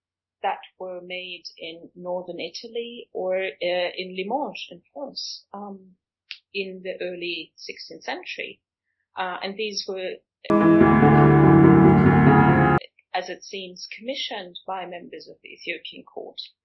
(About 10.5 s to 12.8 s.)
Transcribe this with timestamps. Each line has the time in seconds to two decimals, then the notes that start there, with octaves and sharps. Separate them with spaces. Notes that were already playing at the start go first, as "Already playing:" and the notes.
Already playing: E3 G#3
10.61 E3
10.80 D2
11.02 D3
11.22 G3
11.43 F#2
11.64 F#2
11.84 D2
12.06 D2
12.26 C#3
12.47 F3